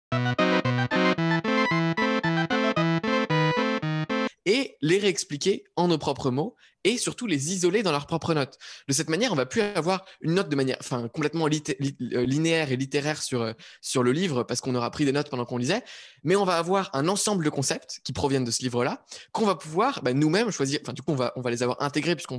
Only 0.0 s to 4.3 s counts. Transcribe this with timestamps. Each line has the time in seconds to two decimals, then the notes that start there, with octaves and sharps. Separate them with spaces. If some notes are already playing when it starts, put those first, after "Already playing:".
0.12 B2 E5
0.25 F#5
0.39 F#3 C4 D#4 D#5
0.52 B4
0.65 B2 C5
0.78 G5
0.91 F#3 C4 D#4 A5
1.05 C6
1.18 E3
1.31 A5
1.44 A3 C4
1.57 C6
1.65 B5
1.71 E3 C6
1.97 A3 C4 B5
2.24 E3 A5
2.37 G5
2.50 A3 C4 F#5
2.64 E5
2.76 E3 D#5
3.04 A3 C4
3.12 C5
3.30 D#3 B4
3.57 A3 C4
3.82 D#3
4.10 A3 C4